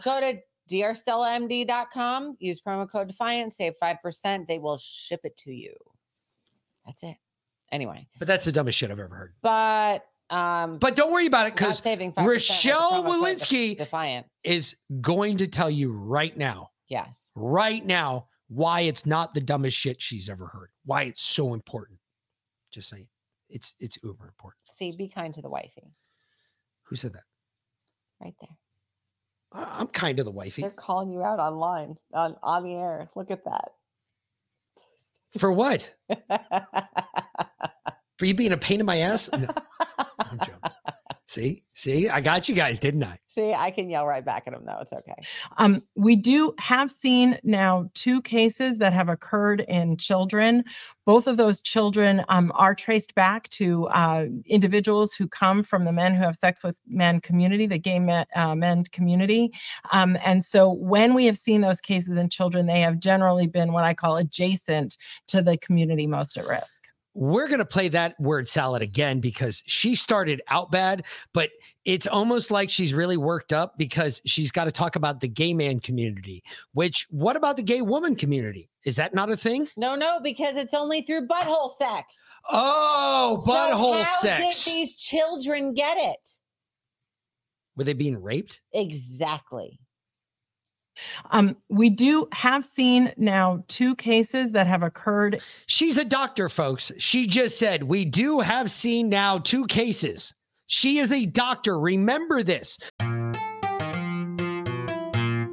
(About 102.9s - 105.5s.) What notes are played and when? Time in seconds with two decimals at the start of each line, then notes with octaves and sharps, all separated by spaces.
103.00 A#2
103.34 A4
103.63 G4
103.80 D#3
103.93 F3
104.39 F3
104.66 B2
104.88 E4
105.13 A#2